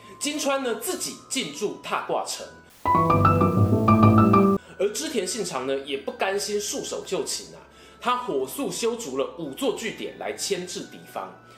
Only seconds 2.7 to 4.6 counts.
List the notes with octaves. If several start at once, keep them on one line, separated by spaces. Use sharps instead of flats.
B5
E3 C#6
G1 D6
E3 E6
F#2 D6
A1
A3
A2 D6
A1 D6
G3 E6
G3 D6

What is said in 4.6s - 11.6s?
而织田信长呢也不甘心束手就擒啊，他火速修筑了五座据点来牵制敌方，